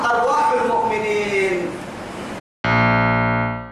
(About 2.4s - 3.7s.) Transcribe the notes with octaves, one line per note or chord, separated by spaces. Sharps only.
A#1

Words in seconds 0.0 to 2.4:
أرواح المؤمنين